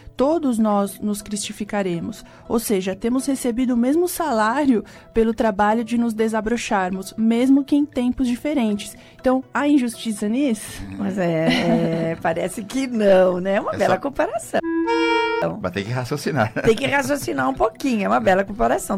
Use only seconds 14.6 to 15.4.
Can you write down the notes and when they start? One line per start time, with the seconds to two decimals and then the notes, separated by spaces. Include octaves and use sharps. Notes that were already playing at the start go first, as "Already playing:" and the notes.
14.62 E4
14.87 E4 A#4
15.08 A4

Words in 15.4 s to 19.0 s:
Mas tem que raciocinar. Tem que raciocinar um pouquinho, é uma bela comparação.